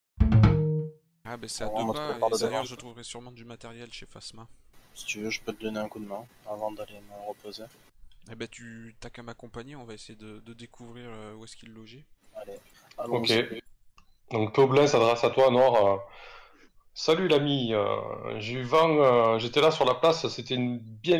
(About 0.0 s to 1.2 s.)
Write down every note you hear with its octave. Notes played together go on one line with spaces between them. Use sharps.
A3
A2
D#3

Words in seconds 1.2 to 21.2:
Ah, bah, c'est à deux pas, et d'ailleurs, je trouverai sûrement du matériel chez Phasma. Si tu veux, je peux te donner un coup de main avant d'aller me reposer. Eh ben, tu t'as qu'à m'accompagner, on va essayer de, de découvrir euh, où est-ce qu'il logeait. Allez, Ok. Donc Toblin s'adresse à toi, Nord. Euh, Salut l'ami, euh, j'ai eu vent, euh, j'étais là sur la place, c'était une bien